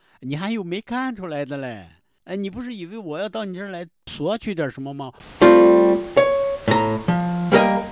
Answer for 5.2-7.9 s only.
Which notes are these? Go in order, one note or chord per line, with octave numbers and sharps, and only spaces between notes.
G3 A3 C4 F4
C#5
A2 A#5
F3
G3 A#3 A#4 D#5